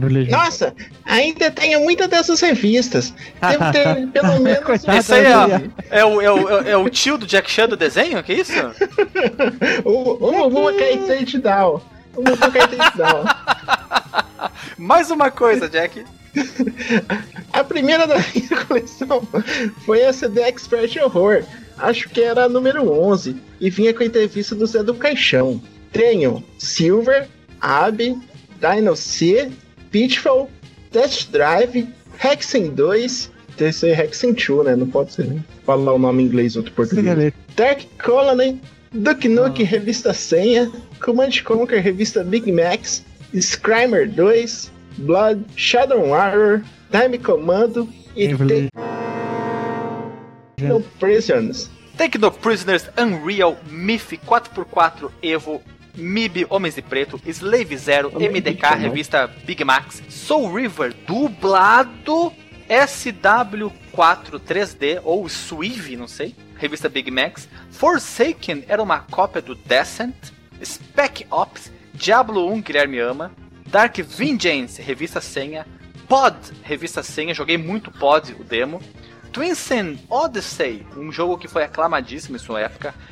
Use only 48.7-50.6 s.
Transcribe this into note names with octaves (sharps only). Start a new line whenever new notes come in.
A2 C3 D#3 A#3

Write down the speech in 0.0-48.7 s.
Nossa, ainda tenho muitas dessas revistas. Devo ter pelo menos. Esse aí é, é, o, é, o, é o- é o tio do Jack Chan do desenho? Que isso? Uma, uma Kaite Down. Uma Kaite Down. Mais uma coisa, Jack. A primeira da minha coleção foi a CD Expert Horror. Acho que era a número 11. E vinha com a entrevista do Zé do Caixão. Tenho Silver, Ab, Dino C, Pitfall, Test Drive, Hexen 2. Esse aí é Hexen 2, né? Não pode ser. né? Falar o nome em inglês outro português. Dark Colony, Duke Nukem Revista Senha, Command Conquer Revista Big Max, Scrymer 2, Blood, Shadow Warrior, Time Commando e Revelation.